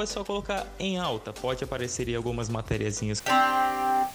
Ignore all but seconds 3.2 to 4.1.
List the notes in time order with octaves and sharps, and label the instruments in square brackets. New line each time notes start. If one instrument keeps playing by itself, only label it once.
[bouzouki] C4 D4 G4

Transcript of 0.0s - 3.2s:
é só colocar em alta. Pode aparecer aí algumas matériazinhas